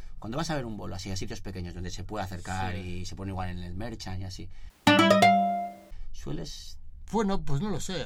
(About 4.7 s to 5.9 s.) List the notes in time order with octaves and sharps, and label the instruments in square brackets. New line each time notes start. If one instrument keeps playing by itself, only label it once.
[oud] D4
E4
D#5
F5